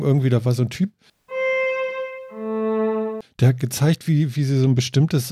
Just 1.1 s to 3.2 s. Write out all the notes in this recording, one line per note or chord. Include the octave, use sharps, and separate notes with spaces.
C5
A3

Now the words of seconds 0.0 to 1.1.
irgendwie, da war so ein Typ,